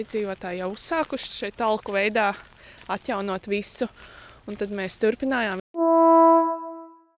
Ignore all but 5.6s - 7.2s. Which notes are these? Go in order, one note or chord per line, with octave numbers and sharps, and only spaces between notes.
E4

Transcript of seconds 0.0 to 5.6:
iedzīvotāji jau uzsākuši šeit talku veidā atjaunot visu. Un tad mēs turpinājām